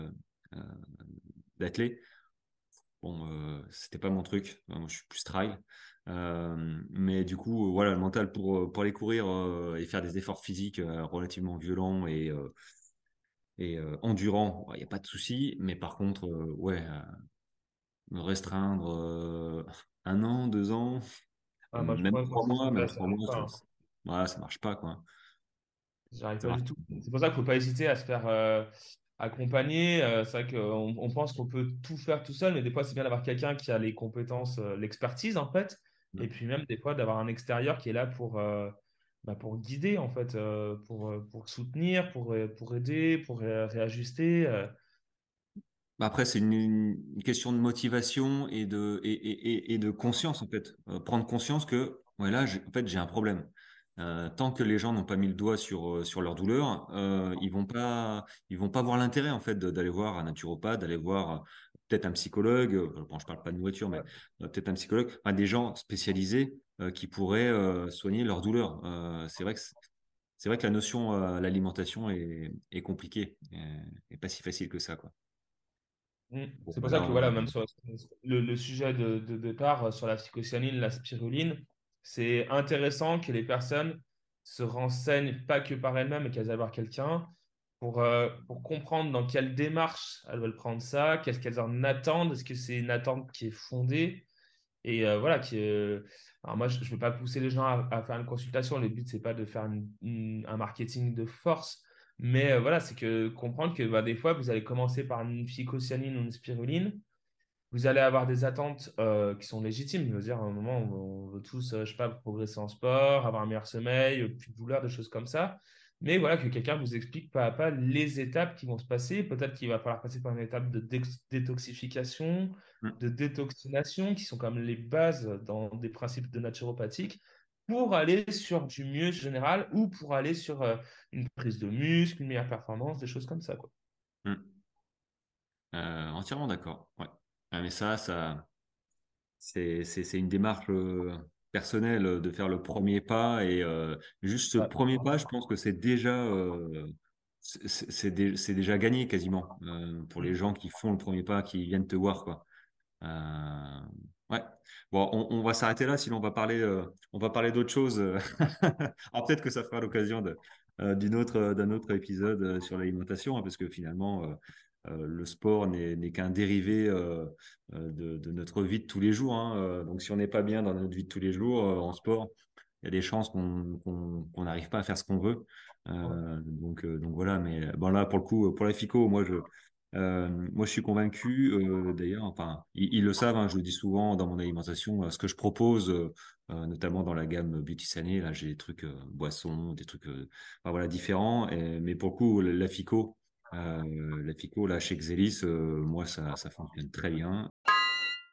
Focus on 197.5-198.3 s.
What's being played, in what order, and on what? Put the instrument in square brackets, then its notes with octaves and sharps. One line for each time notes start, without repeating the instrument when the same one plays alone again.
[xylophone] C6 D#6 G#6 [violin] F6 B6